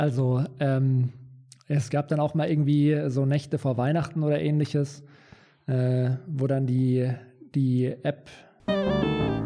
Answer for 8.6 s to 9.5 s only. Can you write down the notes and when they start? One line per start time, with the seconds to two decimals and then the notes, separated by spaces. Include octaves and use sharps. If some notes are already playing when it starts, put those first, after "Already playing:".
8.68 G3 D#5
8.75 D5
8.83 C5
8.86 D2 D5
9.03 D#3 A4
9.20 A1
9.29 G4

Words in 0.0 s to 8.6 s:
Also ähm, es gab dann auch mal irgendwie so Nächte vor Weihnachten oder ähnliches, äh, wo dann die, die App